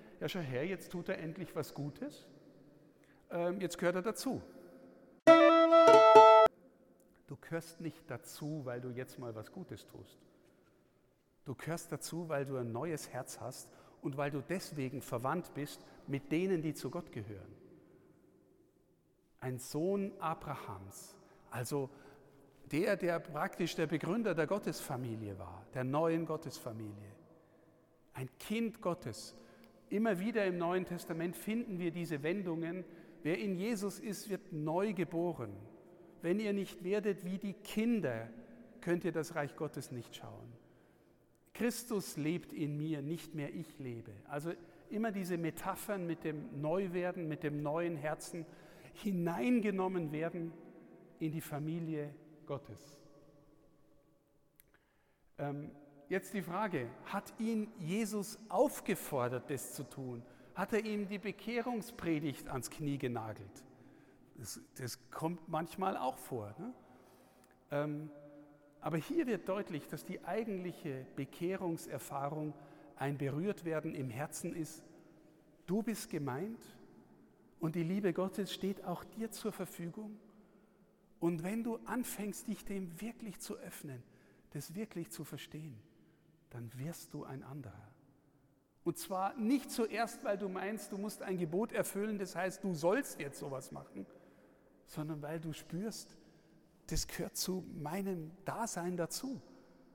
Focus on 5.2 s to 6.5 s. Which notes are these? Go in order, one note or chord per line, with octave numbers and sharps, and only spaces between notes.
E4 E5
D5
E5
E5
A#4
A4
A4